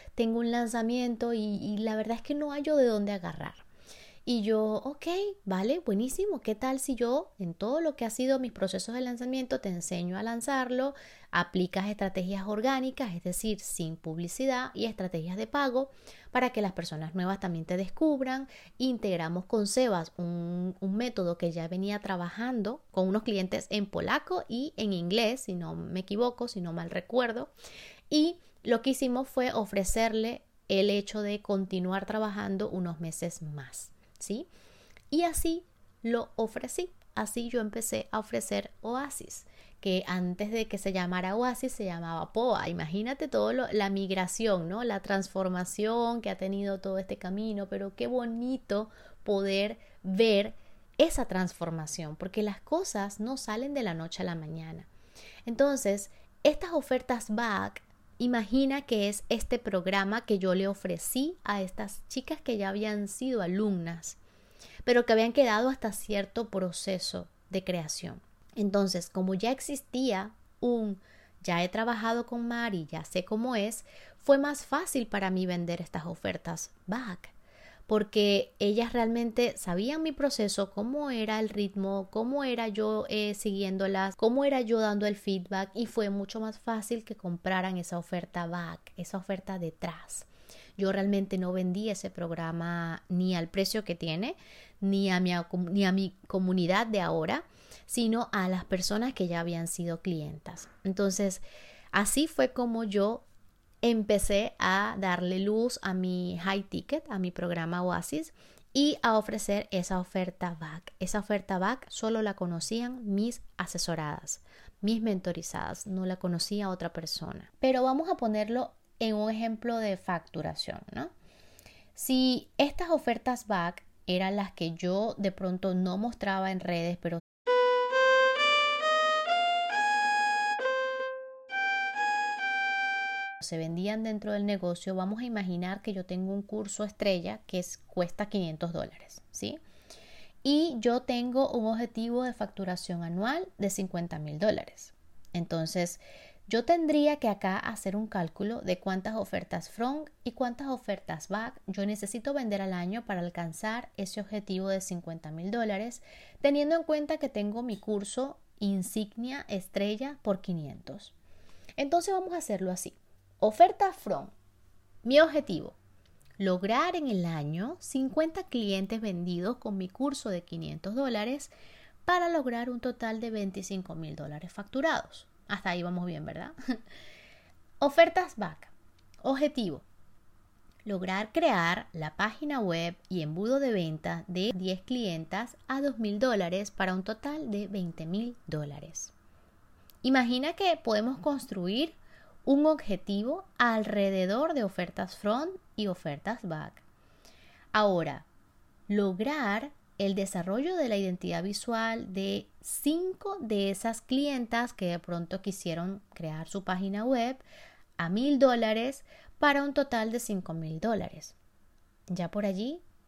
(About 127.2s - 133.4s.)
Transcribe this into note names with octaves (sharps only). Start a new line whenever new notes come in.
B4
C5
D5
D#5
F5
G#5
C5
G5
G#5
G5